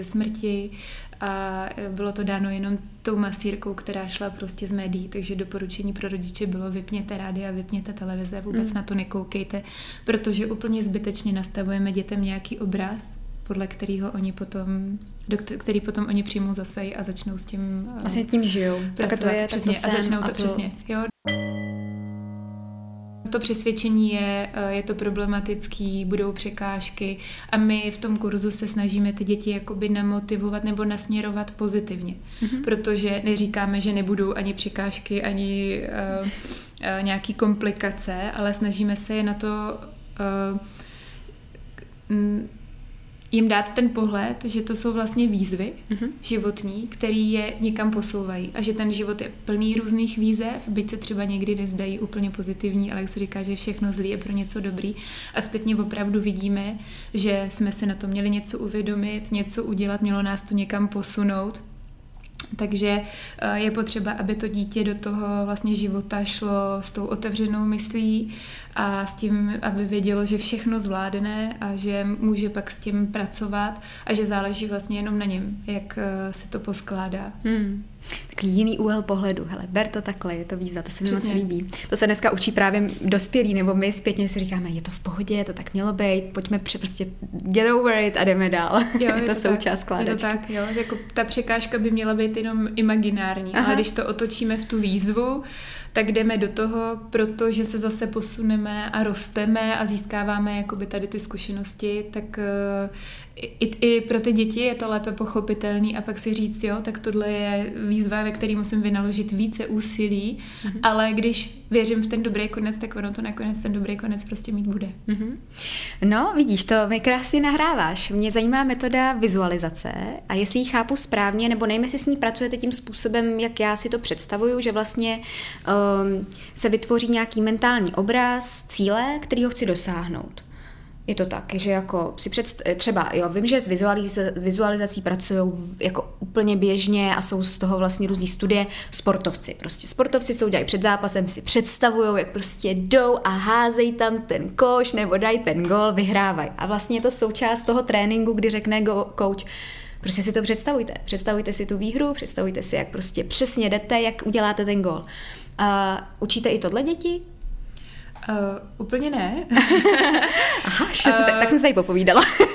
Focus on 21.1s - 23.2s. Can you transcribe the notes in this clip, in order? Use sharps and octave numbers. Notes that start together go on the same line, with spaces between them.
G#2 C#5 D5 B6 G7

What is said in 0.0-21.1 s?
smrti a bylo to dáno jenom tou masírkou, která šla prostě z médií, takže doporučení pro rodiče bylo vypněte rádia, vypněte televize, vůbec mm. na to nekoukejte, protože úplně zbytečně nastavujeme dětem nějaký obraz, podle kterého oni potom, který potom oni přijmou zase a začnou s tím Asi tím žijou. Pracovat, to je, přesně, to a začnou to, a to, přesně. Jo,